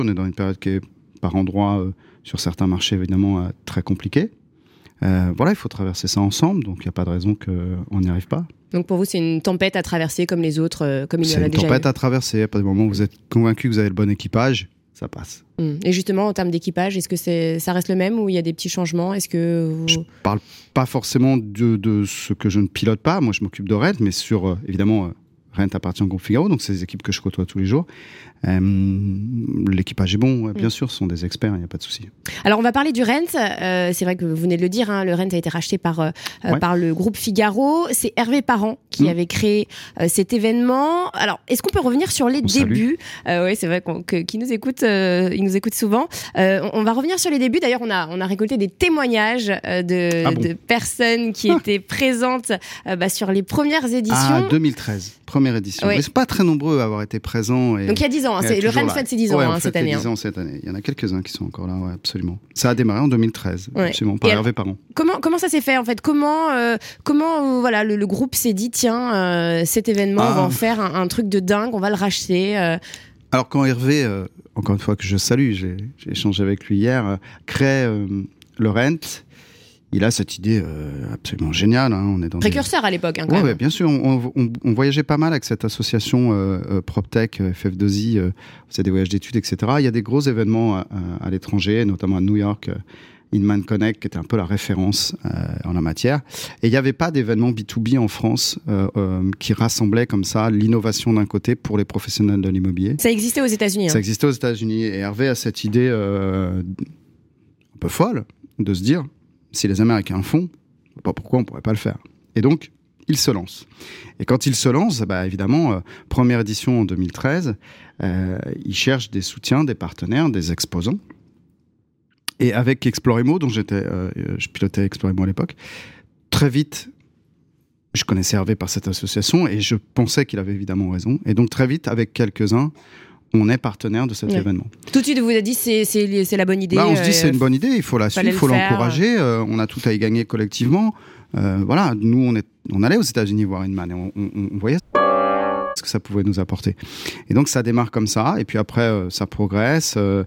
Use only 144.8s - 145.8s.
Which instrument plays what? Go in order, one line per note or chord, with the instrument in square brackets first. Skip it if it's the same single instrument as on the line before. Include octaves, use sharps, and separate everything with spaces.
[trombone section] G2 C#4 [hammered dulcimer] C#5 [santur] D5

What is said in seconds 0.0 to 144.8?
On est dans une période qui est par endroits, sur certains marchés évidemment, très compliquée. voilà, il faut traverser ça ensemble, donc il n'y a pas de raison qu'on n'y arrive pas. Donc pour vous, c'est une tempête à traverser comme les autres, euh, comme il y en a déjà. C'est une tempête à traverser. À partir du moment où vous êtes convaincu que vous avez le bon équipage, ça passe. Hum. Et justement, en termes d'équipage, est-ce que c'est, ça reste le même ou il y a des petits changements? Est-ce que vous... Je parle pas forcément de, de, ce que je ne pilote pas. Moi, je m'occupe de Red, mais sur euh, évidemment. Euh, Rent appartient au groupe Figaro, donc c'est des équipes que je côtoie tous les jours. Euh, l'équipage est bon, bien mm. sûr, ce sont des experts, il n'y a pas de souci. Alors on va parler du Rent. Euh, c'est vrai que vous venez de le dire, hein, le Rent a été racheté par euh, par le groupe Figaro. C'est Hervé Parent qui mm. avait créé cet événement. Alors est-ce qu'on peut revenir sur les débuts? Oui, c'est vrai qu'il nous écoute, il nous écoute souvent. On, va revenir sur les débuts. D'ailleurs, on a on a récolté des témoignages de, ah de personnes qui étaient présentes bah, sur les premières éditions. Ah, 2013 première édition. Oui. Mais sont pas très nombreux à avoir été présents. Et, Donc il y a 10 ans, hein, c'est le Rennes fête ses 10 ans hein, cette année. 10 ans cette année. Il y en a quelques-uns qui sont encore là, ouais, absolument. Ça a démarré en 2013, absolument, par Hervé Parent. Comment, comment ça s'est fait en fait? Comment, euh, comment euh, voilà, le, groupe s'est dit tiens, euh, cet événement, on va en ah. faire un, truc de dingue, on va le racheter Alors quand Hervé, encore une fois que je salue, j'ai échangé avec lui hier, crée le Rent, il a cette idée euh, absolument géniale. Hein. On est dans précurseur à l'époque. Hein, ouais, bien sûr. On, on, on, voyageait pas mal avec cette association euh, euh PropTech, euh, FF2I, euh, faisait des voyages d'études, etc. Il y a des gros événements à, à l'étranger, notamment à New York. Inman Connect, qui était un peu la référence en la matière. Et il n'y avait pas d'événement B2B en France qui rassemblait comme ça l'innovation d'un côté pour les professionnels de l'immobilier. Ça existait aux États-Unis. Hein. Ça existait aux États-Unis. Et Hervé a cette idée un peu folle de se dire si les Américains font, pas pourquoi on pourrait pas le faire. Et donc, il se lance. Et quand il se lance, bah évidemment, euh, première édition en 2013, euh, il cherche des soutiens, des partenaires, des exposants. Et avec Exploremo, dont j'étais, euh, je pilotais Exploremo à l'époque, très vite, je connaissais Hervé par cette association et je pensais qu'il avait évidemment raison. Et donc très vite, avec quelques-uns, on est partenaire de cet événement. Tout de suite, vous avez dit c'est c'est la bonne idée. Bah, on se dit c'est une bonne idée, il faut la suivre, il faut l'encourager. Euh, on a tout à y gagner collectivement. Euh, voilà, nous on est, on allait aux États-Unis voir Inman et on, on, voyait